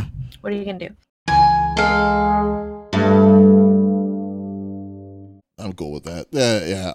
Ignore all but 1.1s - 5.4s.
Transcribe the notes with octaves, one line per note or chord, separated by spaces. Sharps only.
C#2 E3 G#5
G#3 A4 F5
G2 A3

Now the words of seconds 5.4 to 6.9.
I'm cool with that. Yeah, yeah.